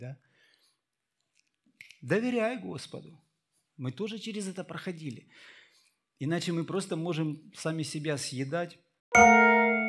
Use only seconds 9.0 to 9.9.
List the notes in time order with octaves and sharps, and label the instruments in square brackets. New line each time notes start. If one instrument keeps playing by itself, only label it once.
[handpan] A3 F#5 [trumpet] A#4 [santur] F5 [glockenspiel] C#7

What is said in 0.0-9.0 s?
да? Доверяй Господу. Мы тоже через это проходили. Иначе мы просто можем сами себя съедать